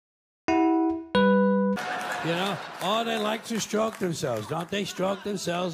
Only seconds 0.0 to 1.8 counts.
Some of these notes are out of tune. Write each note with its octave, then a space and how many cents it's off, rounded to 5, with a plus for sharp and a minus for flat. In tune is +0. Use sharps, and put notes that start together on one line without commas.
E4 -15 G4 +0 F#5 +0
G3 +0 B4 +5